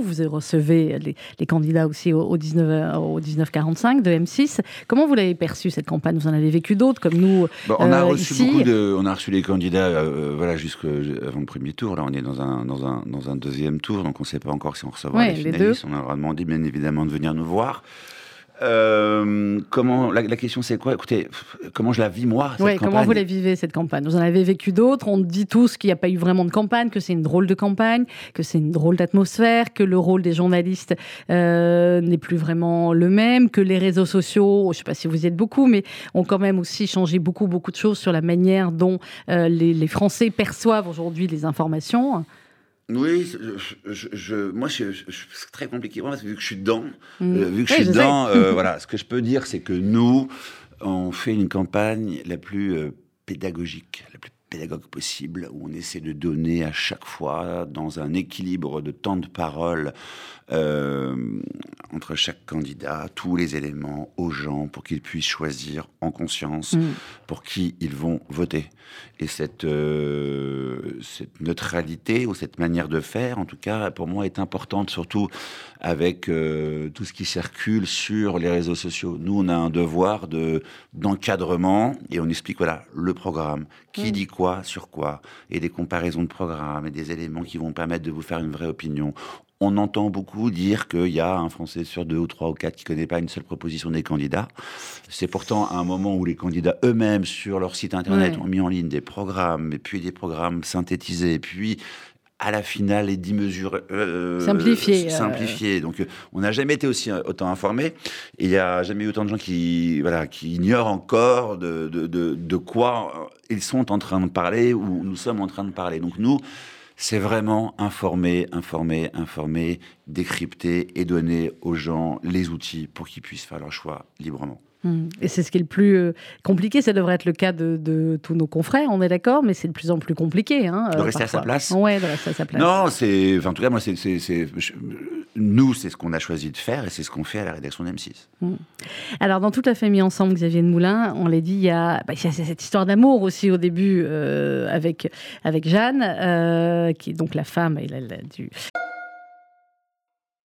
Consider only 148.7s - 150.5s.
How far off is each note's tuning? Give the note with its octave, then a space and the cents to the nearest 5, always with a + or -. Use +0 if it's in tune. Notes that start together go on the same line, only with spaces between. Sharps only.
F5 +35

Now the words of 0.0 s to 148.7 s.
Vous recevez les, les candidats aussi au, au 19, au 1945 de M6. Comment vous l'avez perçu cette campagne? Vous en avez vécu d'autres comme nous Bon, on a Euh, reçu ici- beaucoup de, on a reçu les candidats, euh, voilà, jusqu'avant le premier tour. Là, on est dans un, dans un, dans un deuxième tour, donc on ne sait pas encore si on recevra Ouais, les les finalistes. On leur a demandé, bien évidemment, de venir nous voir. Euh, comment la, la question c'est quoi? Écoutez, comment je la vis moi cette Ouais, comment vous la vivez cette campagne? Vous en avez vécu d'autres? On dit tous qu'il n'y a pas eu vraiment de campagne, que c'est une drôle de campagne, que c'est une drôle d'atmosphère, que le rôle des journalistes euh, n'est plus vraiment le même, que les réseaux sociaux, je ne sais pas si vous y êtes beaucoup, mais ont quand même aussi changé beaucoup beaucoup de choses sur la manière dont euh, les, les Français perçoivent aujourd'hui les informations. Oui, je, je- je- moi, c'est très compliqué. Parce que vu que je suis dedans, Mm. euh, vu que Oui, je suis dedans, euh, voilà, ce que je peux dire, c'est que nous, on fait une campagne la plus euh, pédagogique, la plus pédagogue possible, où on essaie de donner à chaque fois, dans un équilibre de temps de parole, euh, entre chaque candidat, tous les éléments aux gens pour qu'ils puissent choisir en conscience Mm. pour qui ils vont voter. Et cette, euh, cette neutralité ou cette manière de faire, en tout cas, pour moi, est importante, surtout avec euh, tout ce qui circule sur les réseaux sociaux. Nous, on a un devoir de d'encadrement et on explique voilà le programme, qui Mm. dit quoi sur quoi, et des comparaisons de programmes et des éléments qui vont permettre de vous faire une vraie opinion. On entend beaucoup dire qu'il y a un Français sur deux ou trois ou quatre qui connaît pas une seule proposition des candidats. C'est pourtant un moment où les candidats eux-mêmes, sur leur site internet, Ouais. ont mis en ligne des programmes, et puis des programmes synthétisés, et puis à la finale, les 10 mesures euh, Simplifiées, euh. simplifiées. Donc, euh, on n'a jamais été aussi euh, autant informé. Il n'y a jamais eu autant de gens qui, voilà, qui ignorent encore de, de, de, de quoi euh, ils sont en train de parler ou nous sommes en train de parler. Donc, nous, c'est vraiment informer, informer, informer, décrypter et donner aux gens les outils pour qu'ils puissent faire leur choix librement. Mm. Et c'est ce qui est le plus euh, compliqué. Ça devrait être le cas de, de tous nos confrères, on est d'accord, mais c'est de plus en plus compliqué. Hein, De rester à sa place Ouais, de rester à sa place. Non, c'est, enfin, en tout cas, moi, c'est, nous, c'est ce qu'on a choisi de faire et c'est ce qu'on fait à la rédaction d'M6. Alors, dans toute la famille ensemble, Xavier de Moulin, on l'a dit, il y a, bah, il y a cette histoire d'amour aussi au début euh, avec, avec Jeanne, euh, qui est donc la femme et la- la- du,